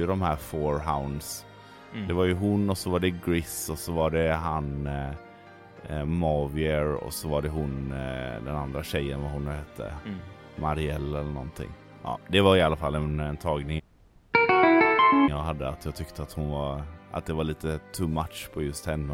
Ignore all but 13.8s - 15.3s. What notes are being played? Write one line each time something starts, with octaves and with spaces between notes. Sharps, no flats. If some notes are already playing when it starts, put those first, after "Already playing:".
A#4
F#4
E4
A4
C6
C#4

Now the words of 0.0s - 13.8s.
ju de här Four Hounds. Mm. Det var ju hon och så var det Gris och så var det han eh, eh, Mavier och så var det hon, eh, den andra tjejen, vad hon nu hette. Mm. Marielle eller någonting. Ja, det var i alla fall en, en tagning